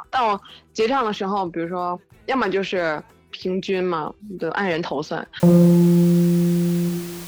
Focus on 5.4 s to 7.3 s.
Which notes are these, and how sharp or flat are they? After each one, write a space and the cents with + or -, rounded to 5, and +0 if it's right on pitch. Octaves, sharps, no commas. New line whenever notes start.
F3 -15